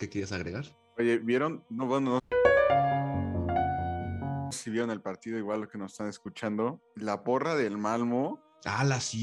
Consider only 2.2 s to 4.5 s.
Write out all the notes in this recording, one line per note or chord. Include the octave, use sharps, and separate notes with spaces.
B4
C#5
D5
C#3 F5
C#3
F#1
F2
F5
C#3 F#5
F2
F#1
C#3